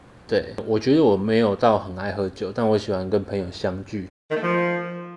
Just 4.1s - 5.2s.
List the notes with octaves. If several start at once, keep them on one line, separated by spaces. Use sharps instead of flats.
D#3
A3
F3